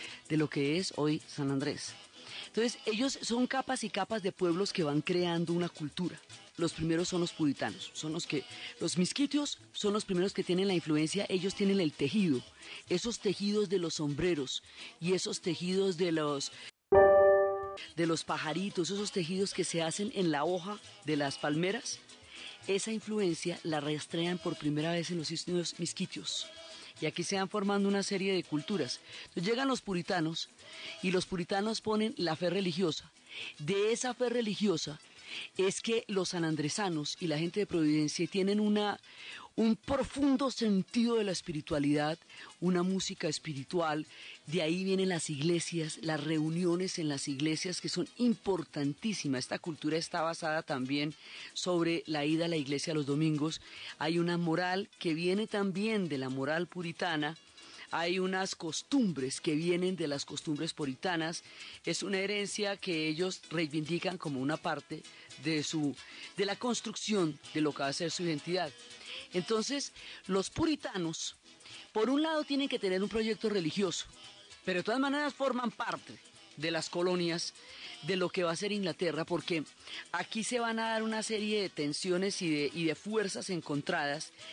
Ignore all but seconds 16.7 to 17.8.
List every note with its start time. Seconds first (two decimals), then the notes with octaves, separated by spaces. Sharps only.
16.92 G4 D5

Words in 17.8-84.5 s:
de los pajaritos, esos tejidos que se hacen en la hoja de las palmeras, esa influencia la rastrean por primera vez en los misquitios y aquí se van formando una serie de culturas. Entonces llegan los puritanos y los puritanos ponen la fe religiosa. De esa fe religiosa es que los sanandresanos y la gente de Providencia tienen una, un profundo sentido de la espiritualidad, una música espiritual. De ahí vienen las iglesias, las reuniones en las iglesias que son importantísimas. Esta cultura está basada también sobre la ida a la iglesia los domingos. Hay una moral que viene también de la moral puritana hay unas costumbres que vienen de las costumbres puritanas, es una herencia que ellos reivindican como una parte de su de la construcción de lo que va a ser su identidad. Entonces, los puritanos por un lado tienen que tener un proyecto religioso, pero de todas maneras forman parte de las colonias de lo que va a ser Inglaterra, porque aquí se van a dar una serie de tensiones y de, y de fuerzas encontradas,